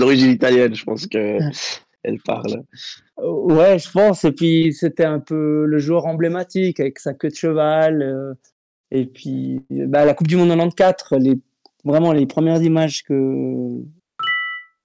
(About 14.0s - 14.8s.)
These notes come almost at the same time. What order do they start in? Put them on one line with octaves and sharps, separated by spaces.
E6 F#7 B6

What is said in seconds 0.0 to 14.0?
origines italiennes, je pense que elle parle. Ouais, je pense. Et puis c'était un peu le joueur emblématique avec sa queue de cheval. Euh, et puis bah, la Coupe du Monde 94, les, vraiment les premières images que